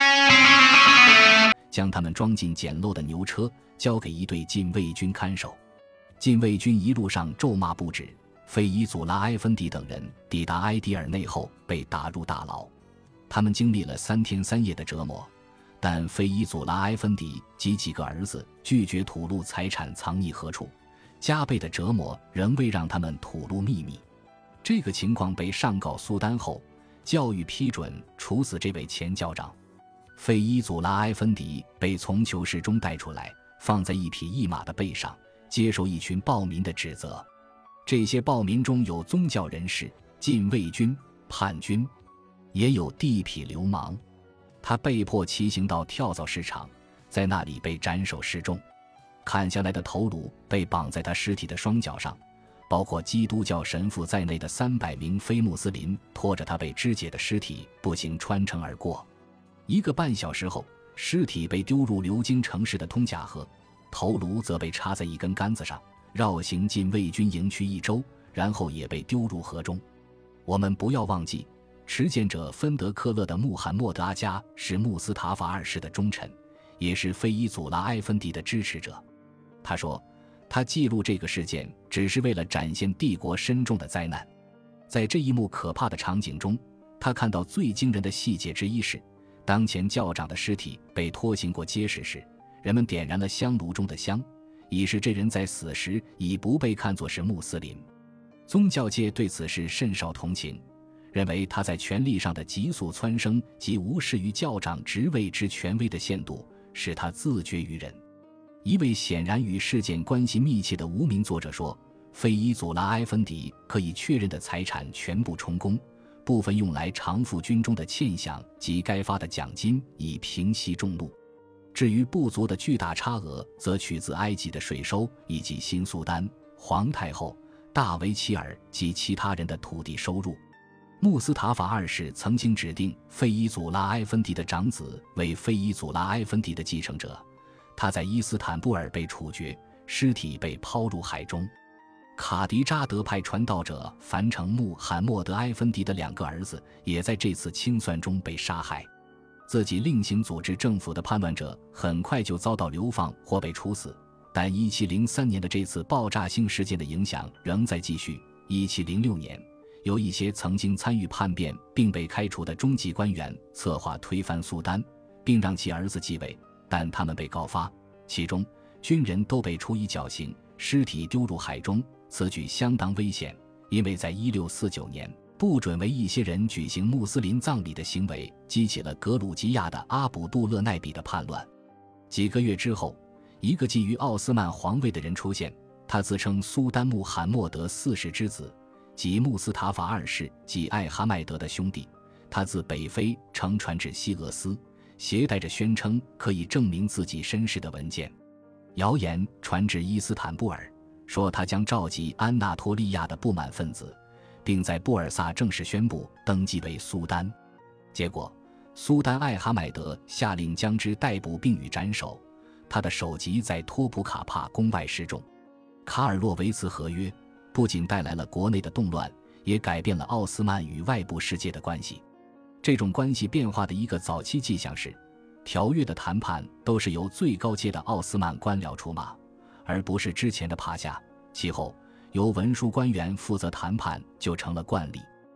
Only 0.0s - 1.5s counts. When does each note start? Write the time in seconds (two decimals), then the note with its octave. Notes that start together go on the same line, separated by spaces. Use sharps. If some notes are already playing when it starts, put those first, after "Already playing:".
Already playing: C#4
0.30 C4
0.45 C#4
0.59 C4
0.74 C#4
0.88 C#4
0.97 B3
1.07 A3